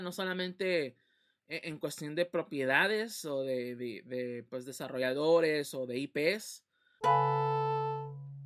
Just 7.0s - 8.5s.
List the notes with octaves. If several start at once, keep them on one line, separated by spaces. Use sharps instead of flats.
C#3 A4 B4 F5 G#5